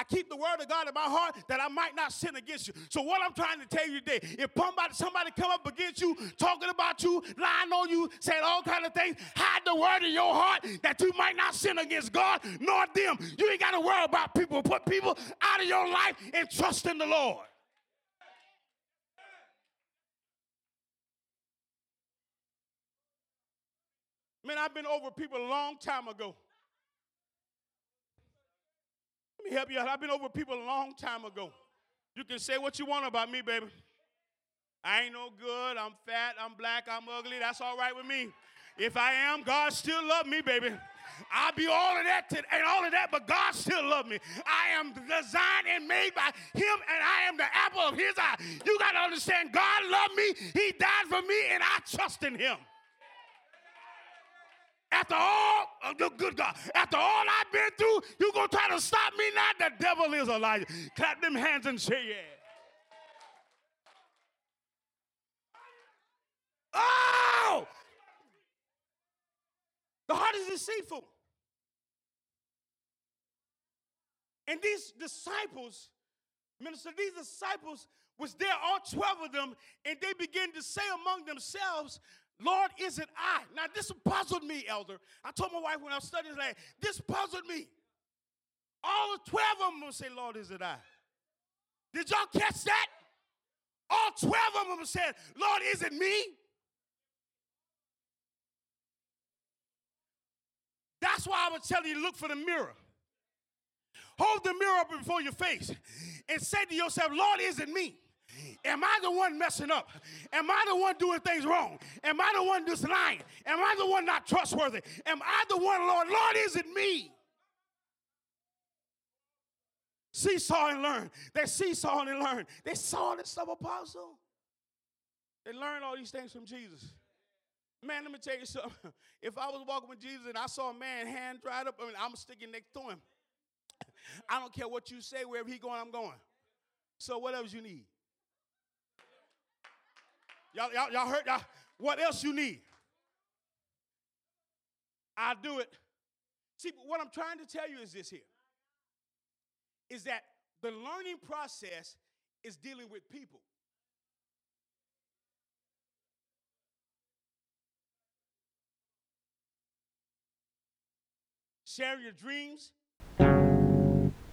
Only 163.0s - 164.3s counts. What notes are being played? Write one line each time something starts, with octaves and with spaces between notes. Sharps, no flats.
G1 C2 C#3 F#3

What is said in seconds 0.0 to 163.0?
keep the word of God in my heart that I might not sin against you. So what I'm trying to tell you today, if somebody, somebody come up against you, talking about you, lying on you, saying all kind of things, hide the word in your heart that you might not sin against God nor them. You ain't got to worry about people. Put people out of your life and trust in the Lord. Man, I've been over people a long time ago. Let me help you out. I've been over people a long time ago. You can say what you want about me, baby. I ain't no good. I'm fat. I'm black. I'm ugly. That's all right with me. If I am, God still love me, baby. I'll be all of that and all of that, but God still love me. I am designed and made by Him, and I am the apple of His eye. You got to understand, God loved me. He died for me, and I trust in Him. After all, oh, good God, after all I've been through, you gonna try to stop me now? The devil is a liar. Clap them hands and say yeah. Oh! The heart is deceitful. And these disciples, minister, these disciples was there, all 12 of them, and they began to say among themselves, Lord, is it I? Now, this puzzled me, elder. I told my wife when I was studying like, this puzzled me. All 12 of them will say, Lord, is it I? Did y'all catch that? All 12 of them said, Lord, is it me? That's why I would tell you to look for the mirror. Hold the mirror up before your face and say to yourself, Lord, is it me? Am I the one messing up? Am I the one doing things wrong? Am I the one just lying? Am I the one not trustworthy? Am I the one, Lord? Lord, is it me? Seesaw and learn. They seesaw and learn. They saw this stuff, apostle. They learned all these things from Jesus. Man, let me tell you something. If I was walking with Jesus and I saw a man hand dried up, I mean, I'm sticking next to him. I don't care what you say, wherever he going, I'm going. So whatever you need. Y'all, y'all, y'all heard? Y'all, what else you need? I'll do it. See, what I'm trying to tell you is this here is that the learning process is dealing with people. Sharing your dreams,